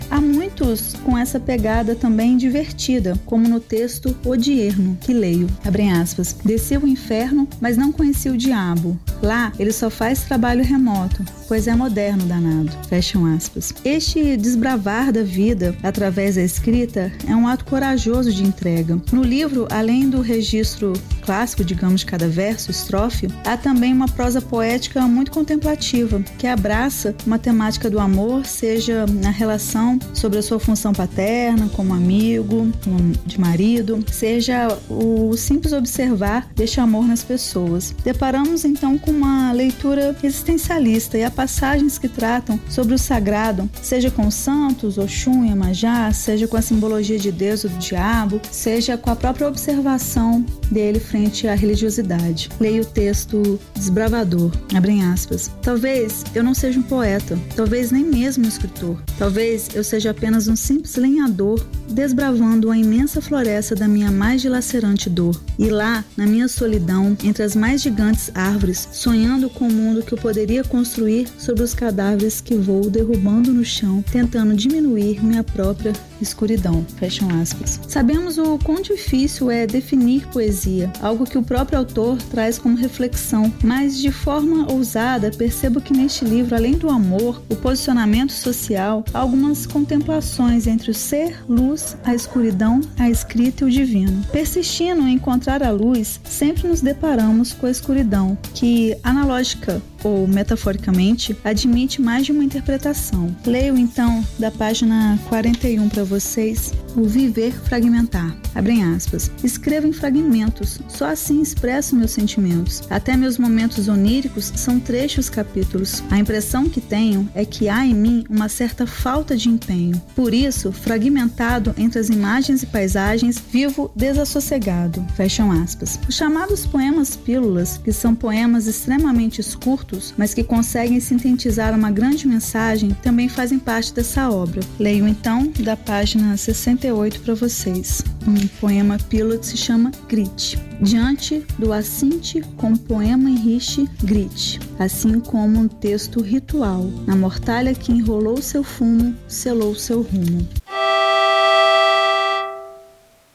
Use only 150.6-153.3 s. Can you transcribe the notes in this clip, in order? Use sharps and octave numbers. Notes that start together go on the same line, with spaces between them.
G4 E5